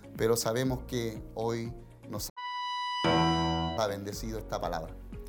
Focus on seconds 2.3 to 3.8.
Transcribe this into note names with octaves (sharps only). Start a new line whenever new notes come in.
B5
E2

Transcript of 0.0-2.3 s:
pero sabemos que hoy nos